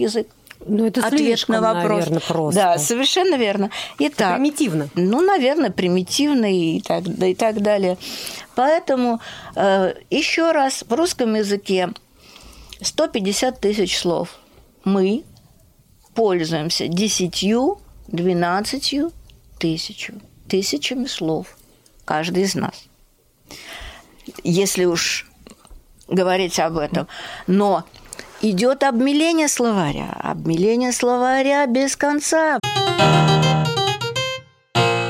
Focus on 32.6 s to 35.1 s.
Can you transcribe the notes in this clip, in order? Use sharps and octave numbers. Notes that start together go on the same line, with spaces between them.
G#4
G4
F4
D#2 D#3 G3 D#4
F4
G4
C5
A#4
G4
G#4
A#4
C5
A#2 F3 A#3 A#4